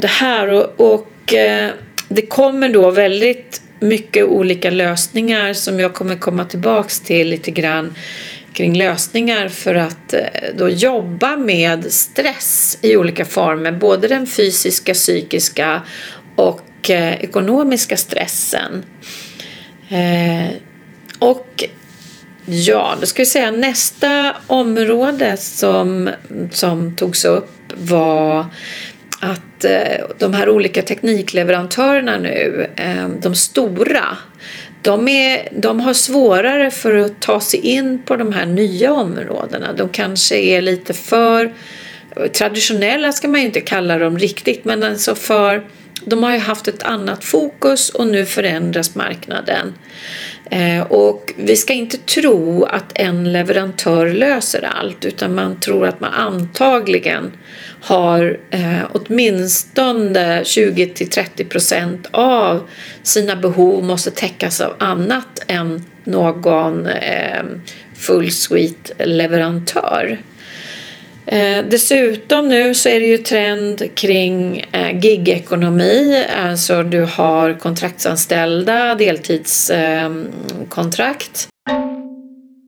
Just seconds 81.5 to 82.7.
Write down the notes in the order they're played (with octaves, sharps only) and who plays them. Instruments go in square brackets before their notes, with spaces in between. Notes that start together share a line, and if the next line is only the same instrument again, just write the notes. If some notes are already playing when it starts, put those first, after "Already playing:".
[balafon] B3 C4 C5 D5 A5 C#6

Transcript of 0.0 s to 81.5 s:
det här och, och eh, det kommer då väldigt mycket olika lösningar som jag kommer komma tillbaks till lite grann kring lösningar för att eh, då jobba med stress i olika former, både den fysiska, psykiska och eh, ekonomiska stressen. Eh, och ja, då ska vi säga nästa område som, som togs upp var att eh, de här olika teknikleverantörerna nu, eh, de stora, de, är, de har svårare för att ta sig in på de här nya områdena. De kanske är lite för traditionella ska man ju inte kalla dem riktigt, men alltså för de har ju haft ett annat fokus och nu förändras marknaden. Eh, och vi ska inte tro att en leverantör löser allt utan man tror att man antagligen har eh, åtminstone 20-30 procent av sina behov måste täckas av annat än någon eh, full suite leverantör. Eh, dessutom nu så är det ju trend kring eh, gigekonomi, alltså du har kontraktsanställda, deltidskontrakt